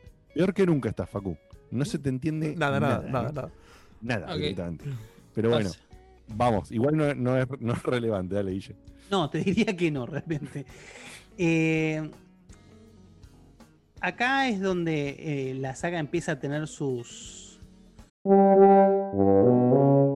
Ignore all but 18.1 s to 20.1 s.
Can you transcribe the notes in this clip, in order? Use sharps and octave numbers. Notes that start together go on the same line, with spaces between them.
G3
G3
G2
B2
C#3